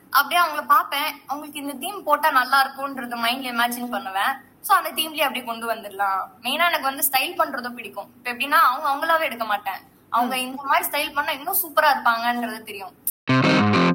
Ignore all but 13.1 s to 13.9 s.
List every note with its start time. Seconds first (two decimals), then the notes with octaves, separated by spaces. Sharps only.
13.29 C3
13.43 D#3 G3 C4 D#4
13.59 G#2
13.73 F3 C4 G4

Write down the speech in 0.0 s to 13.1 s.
அப்படியே அவங்கள பாப்பேன் அவங்களுக்கு இந்த தீம் போட்டா நல்லா இருக்கும்ன்றது மைண்ட்ல இமேஜின் பண்ணுவேன். சோ அந்த தீம்லயே அப்படியே கொண்டு வந்துடலாம். மெயினா எனக்கு வந்து ஸ்டைல் பண்றதும் பிடிக்கும். இப்ப எப்படின்னா அவங்க அவங்களாவே எடுக்க மாட்டேன். அவங்க இந்த மாதிரி ஸ்டைல் பண்ணா இன்னும் சூப்பரா இருப்பாங்கன்றது தெரியும்.